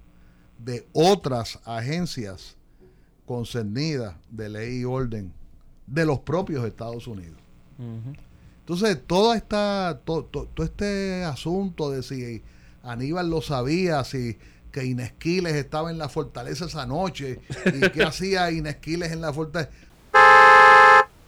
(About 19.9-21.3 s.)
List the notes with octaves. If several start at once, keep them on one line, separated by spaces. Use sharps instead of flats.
G#4 A4 C5